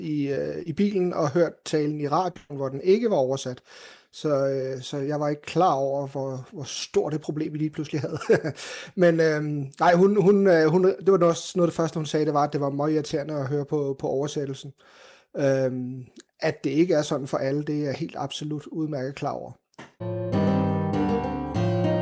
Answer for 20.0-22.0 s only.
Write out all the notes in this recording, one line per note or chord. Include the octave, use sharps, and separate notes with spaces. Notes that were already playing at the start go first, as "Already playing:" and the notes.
Already playing: A2 F3
G2 D#3 G3 C4
C4
D2 D3 G3 A#3
A#3
C4
A2 F3
D#4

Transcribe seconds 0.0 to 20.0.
i, øh, i bilen og hørt talen i radioen, hvor den ikke var oversat. Så, øh, så jeg var ikke klar over, hvor, hvor stort det problem vi lige pludselig havde. men øh, nej, hun, hun, øh, hun, det var også noget af det første, hun sagde, det var, at det var meget irriterende at høre på, på oversættelsen. Øh, at det ikke er sådan for alle, det er jeg helt absolut udmærket klar over.